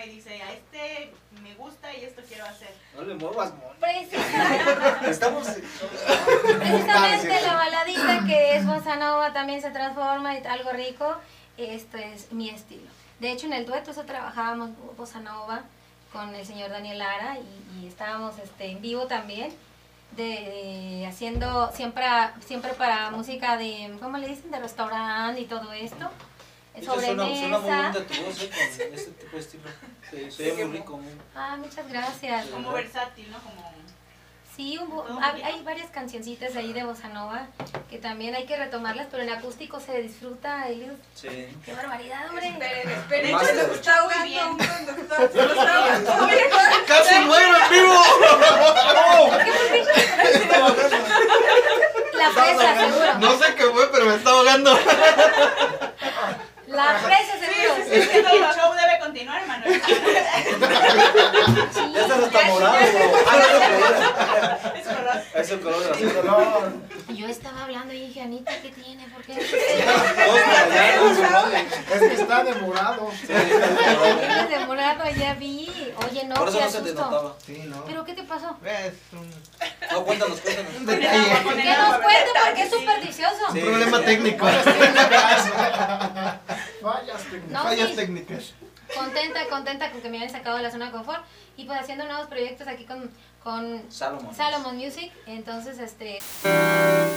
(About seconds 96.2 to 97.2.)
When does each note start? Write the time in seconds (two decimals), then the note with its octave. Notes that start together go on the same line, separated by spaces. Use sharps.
96.45 E3 G3 D4 F#4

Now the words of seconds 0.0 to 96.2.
y dice, a este me gusta y esto quiero hacer? No le muevas, mon. Precisamente, Estamos. precisamente la baladita que es bossa nova también se transforma en algo rico. Esto es mi estilo. De hecho, en el dueto eso trabajábamos bossa nova con el señor Daniel Lara y, y estábamos este, en vivo también. De, de- haciendo siempre siempre para música de cómo le dicen de restaurante y todo esto sobre suena, suena muy mesa bonita tu voz, eh, con este tipo de estilo. Se, se ve muy rico. muy- ah muchas gracias Como versátil, ¿no? Como... Sí, un bo- Todo hay, varias cancioncitas ahí de bossa nova que también hay que retomarlas, pero en acústico se disfruta. Eliud. Sí. ¡Qué barbaridad, hombre! Esperen, esperen. De Más hecho, de- lo está ahogando. ¡Casi muero en vivo! La fresa, seguro. No sé qué fue, pero me está ahogando. La fresa, seguro. Es que el show debe continuar, Manuel. Ya estás hasta morado. Ah, Es color. Es el color de la flor. Yo estaba hablando y dije, Anita, ¿qué tiene? ¿Por qué? Es que está demorado. Vienes de morado, ya vi. Oye, no, Por eso qué no se te notaba. Sí, ¿no? ¿Pero qué te pasó? Es un, No, cuéntanos, cuéntanos. un detalle. Que el nos cuente porque es Sí. supersticioso. Un Sí. problema técnico. Fallas técnicas. No, Fallas sí. técnicas. Contenta, contenta con que me hayan sacado de la zona de confort y pues haciendo nuevos proyectos aquí con, con Salomón. Salomon Music. Entonces, este,